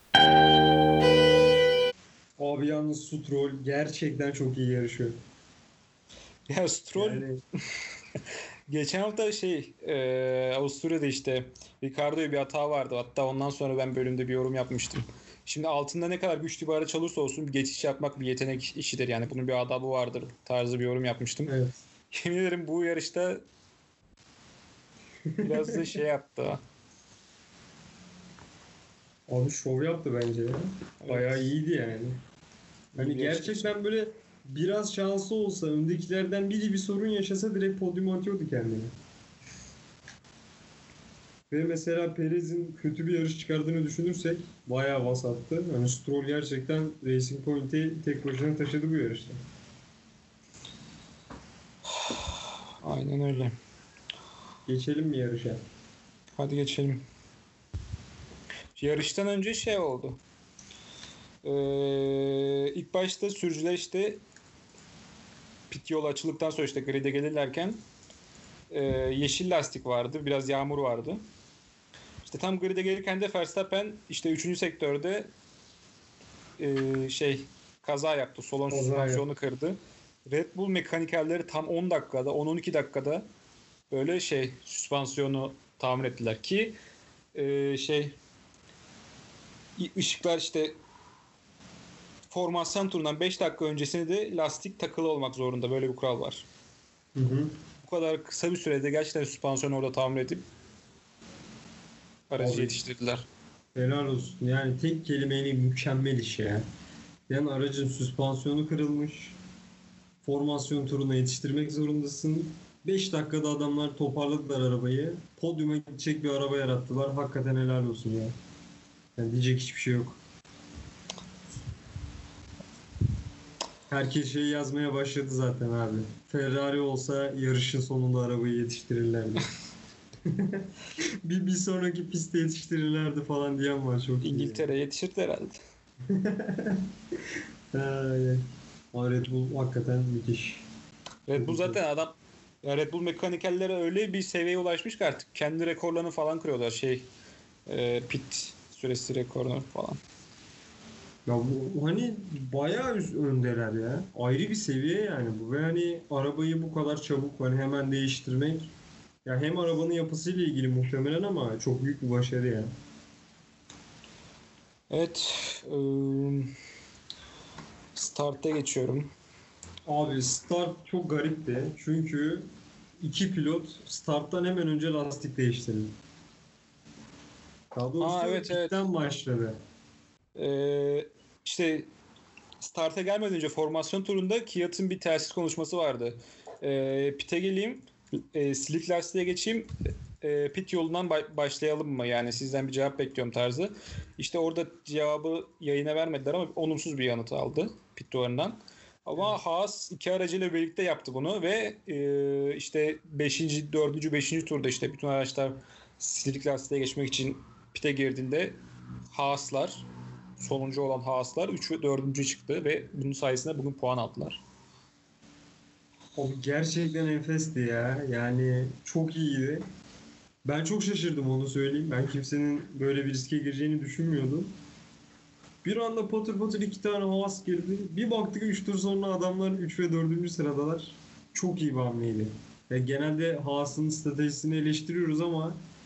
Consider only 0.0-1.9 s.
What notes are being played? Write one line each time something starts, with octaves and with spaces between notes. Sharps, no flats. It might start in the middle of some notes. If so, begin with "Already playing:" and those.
D#2 G5
B4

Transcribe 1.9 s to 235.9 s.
Abi yalnız Stroll gerçekten çok iyi yarışıyor. Ya Stroll Yani geçen hafta şey e, Avusturya'da işte Ricardo'ya bir hata vardı. Hatta ondan sonra ben bölümde bir yorum yapmıştım. Şimdi altında ne kadar güçlü bir araç olursa olsun bir geçiş yapmak bir yetenek işidir. Yani bunun bir adabı vardır tarzı bir yorum yapmıştım. evet. Yemin ederim bu yarışta biraz da şey yaptı. Abi şov yaptı bence ya. Bayağı iyiydi yani. Hani gerçekten böyle biraz şansı olsa öndekilerden biri bir sorun yaşasa direkt podyuma atıyordu kendini. Ve mesela Perez'in kötü bir yarış çıkardığını düşünürsek bayağı vasattı. Hani Stroll gerçekten Racing Point'i tek başına taşıdı bu yarışta. Aynen öyle. Geçelim mi yarışa? Hadi geçelim. Yarıştan önce şey oldu. Ee, ilk başta sürücüler işte pit yolu açıldıktan sonra işte grid'e gelirlerken e, yeşil lastik vardı. Biraz yağmur vardı. İşte tam grid'e gelirken de Verstappen işte 3. sektörde e, şey kaza yaptı. Solon süspansiyonu kırdı. Red Bull mekanikerleri tam 10 dakikada 10-12 dakikada böyle şey süspansiyonu tamir ettiler ki e, şey ışıklar işte formasyon turundan 5 dakika öncesinde de lastik takılı olmak zorunda. Böyle bir kural var. Hı hı. Bu kadar kısa bir sürede gerçekten süspansiyonu orada tamir edip aracı Abi. yetiştirdiler. Helal olsun. Yani tek kelimeyle mükemmel iş ya. Yani aracın süspansiyonu kırılmış. Formasyon turuna yetiştirmek zorundasın. 5 dakikada adamlar toparladılar arabayı. Podyuma gidecek bir araba yarattılar. Hakikaten helal olsun ya. Yani diyecek hiçbir şey yok. Herkes şey yazmaya başladı zaten abi. Ferrari olsa yarışın sonunda arabayı yetiştirirlerdi. bir, bir sonraki pistte yetiştirirlerdi falan diyen var çok iyi. İngiltere yetişirdi herhalde. Ama Red Bull hakikaten müthiş. Red Bull zaten adam ya Red Bull mekanikerlere öyle bir seviyeye ulaşmış ki artık kendi rekorlarını falan kırıyorlar şey e, pit süresi rekorunu falan. Ya bu hani bayağı üst öndeler ya. Ayrı bir seviye yani bu. Ve hani arabayı bu kadar çabuk hani hemen değiştirmek ya hem arabanın yapısıyla ilgili muhtemelen ama çok büyük bir başarı ya. Evet. ıı, start'a geçiyorum. Abi start çok garipti. Çünkü iki pilot starttan hemen önce lastik değiştirdi. Daha doğrusu Aa, evet, evet. başladı. Ee, işte start'a gelmeden önce formasyon turunda Kiat'ın bir telsiz konuşması vardı. Ee, pit'e geleyim, e, slick lastiğe geçeyim, e, pit yolundan ba- başlayalım mı? Yani sizden bir cevap bekliyorum tarzı. İşte orada cevabı yayına vermediler ama olumsuz bir yanıt aldı pit duvarından. Ama Haas iki aracıyla birlikte yaptı bunu ve e, işte 5. 4. 5. turda işte bütün araçlar slick lastiğe geçmek için pite girdiğinde Haas'lar sonuncu olan Haas'lar 3 ve 4. çıktı ve bunun sayesinde bugün puan aldılar. Abi gerçekten enfesti ya. Yani çok iyiydi. Ben çok şaşırdım onu söyleyeyim. Ben kimsenin böyle bir riske gireceğini düşünmüyordum. Bir anda patır patır iki tane Haas girdi. Bir baktık 3 tur sonra adamlar 3 ve 4. sıradalar. Çok iyi bir hamleydi. Ya genelde Haas'ın stratejisini eleştiriyoruz ama